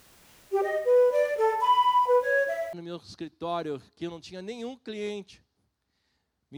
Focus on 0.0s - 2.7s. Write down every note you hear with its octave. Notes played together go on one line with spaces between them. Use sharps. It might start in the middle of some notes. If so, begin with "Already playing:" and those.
G4
D#5
B4
D5
A4
B5
B4
C#5
E5